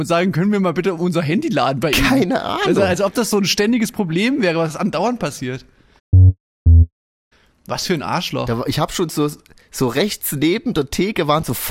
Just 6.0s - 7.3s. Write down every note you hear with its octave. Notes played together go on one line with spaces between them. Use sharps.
F#2
E2